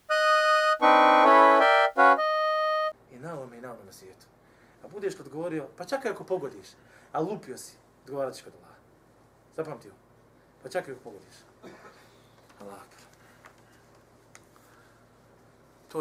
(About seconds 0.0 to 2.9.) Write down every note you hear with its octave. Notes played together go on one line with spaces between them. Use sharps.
D#5 D#6 F#6
C4 D4 D#4 B4 C#6
C#4 E4 A4 B4 C#5
A#4 D5 E5 G5
C#4 F#4 B4 C#5 F5
D#5